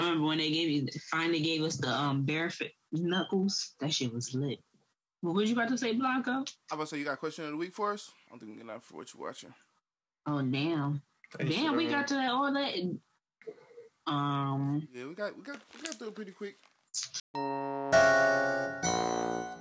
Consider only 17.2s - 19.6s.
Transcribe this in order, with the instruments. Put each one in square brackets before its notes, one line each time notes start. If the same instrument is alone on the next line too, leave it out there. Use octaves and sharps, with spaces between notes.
[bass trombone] C#3 [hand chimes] A#5
[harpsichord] C3 C#4 F4 [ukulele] G4 E5 [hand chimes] F6 F#6 A#6
[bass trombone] A#1 [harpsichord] F#5 B5 C6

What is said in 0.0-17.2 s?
remember when they gave you finally gave us the um barefoot knuckles. That shit was lit. What was you about to say, Blanco? I'm about to say you got a question of the week for us. I don't think we got enough for what you're watching. Oh damn, Hey, damn, shit, we got to that all that. Um, Yeah, we got we got we got through pretty quick.